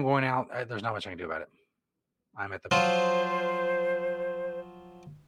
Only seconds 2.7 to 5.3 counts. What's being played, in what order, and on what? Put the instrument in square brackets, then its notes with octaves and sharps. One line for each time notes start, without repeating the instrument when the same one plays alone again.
[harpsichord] F3 F#3 F4 [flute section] C5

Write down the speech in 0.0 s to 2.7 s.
going out, uh, there's not much I can do about it. I'm at the